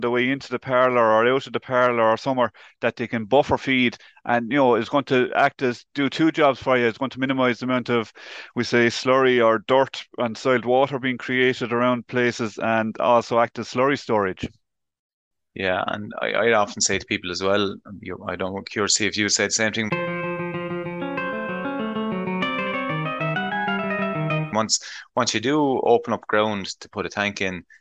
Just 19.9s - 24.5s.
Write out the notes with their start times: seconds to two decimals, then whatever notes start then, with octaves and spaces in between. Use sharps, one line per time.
19.92 F3 C5
20.07 F3
20.23 F3
20.39 F3
20.54 F3
20.70 F3
20.86 F3
21.02 C#4
21.17 F#3 C5
21.33 A3
21.49 F#3
21.65 C#4
21.79 A3
21.96 A3
22.12 F#3
22.27 F#3
22.42 C4 D5
22.58 G3 C5
22.67 D5
22.74 C4 C#5
22.89 D#3 D5
23.05 C4 D#5
23.20 D#3 E5
23.36 G3 F#5
23.52 G3 G#5
23.67 G3 F5
23.79 G3 E5
23.90 D#5
23.99 G3 E5
24.15 D#3
24.30 D#3 D#5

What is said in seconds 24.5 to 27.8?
Once once you do open up ground to put a tank in,